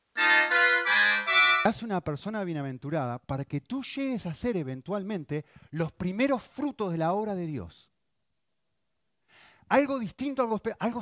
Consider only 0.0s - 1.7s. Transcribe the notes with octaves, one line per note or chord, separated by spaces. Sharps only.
A#3 D#4 F4 D#5 A5
F4 B4
G#3 C5 G#5 A5 B5 D6
F#4 E5 D6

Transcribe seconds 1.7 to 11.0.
hace una persona bienaventurada para que tú llegues a ser eventualmente los primeros frutos de la obra de Dios. Algo distinto, algo, algo